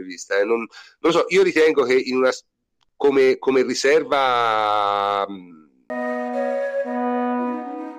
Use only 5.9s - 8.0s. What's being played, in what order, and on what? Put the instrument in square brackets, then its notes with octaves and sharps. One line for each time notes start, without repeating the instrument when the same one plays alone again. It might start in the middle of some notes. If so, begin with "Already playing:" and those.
Already playing: [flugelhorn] B3 [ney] D#5
[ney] C#5
[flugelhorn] B3 [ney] D#5
[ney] F4
C#4
D#4
C#4
D#4